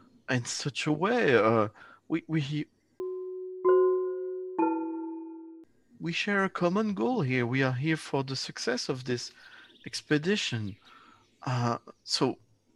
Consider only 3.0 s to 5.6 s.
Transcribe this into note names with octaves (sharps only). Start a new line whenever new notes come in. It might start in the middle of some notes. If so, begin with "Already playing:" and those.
Already playing: F#4
F#4 C5
E4 B4 A5